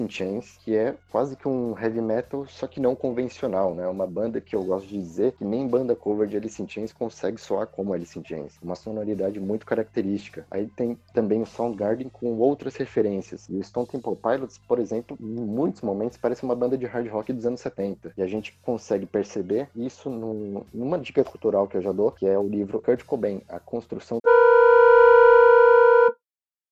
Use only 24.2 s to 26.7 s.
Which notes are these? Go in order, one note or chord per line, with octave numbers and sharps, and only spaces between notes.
A#4 B4